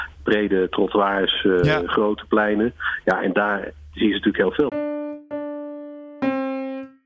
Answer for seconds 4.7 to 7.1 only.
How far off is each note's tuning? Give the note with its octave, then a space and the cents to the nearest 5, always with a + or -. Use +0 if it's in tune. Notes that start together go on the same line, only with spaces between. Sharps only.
D4 +10
D4 -5
C4 +30